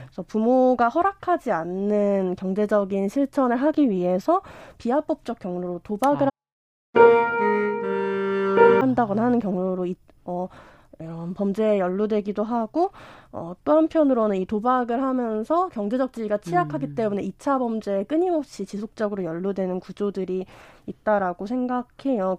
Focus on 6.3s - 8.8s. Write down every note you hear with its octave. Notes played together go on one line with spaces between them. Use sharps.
A#3 A#4
G#3
G3
A#4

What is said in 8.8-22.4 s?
한다거나 하는 경로로 어 이런 범죄에 연루되기도 하고 어, 또 한편으로는 이 도박을 하면서 경제적 지위가 취약하기 음. 때문에 2차 범죄에 끊임없이 지속적으로 연루되는 구조들이 있다라고 생각해요.